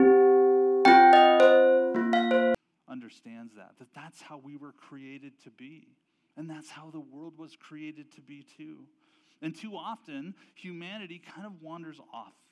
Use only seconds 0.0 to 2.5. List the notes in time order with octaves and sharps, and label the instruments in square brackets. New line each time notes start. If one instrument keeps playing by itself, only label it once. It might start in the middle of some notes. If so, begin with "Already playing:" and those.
Already playing: [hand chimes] C4 G4
C4 F4 G5
D#5
C5
A#3 F4
F5
C5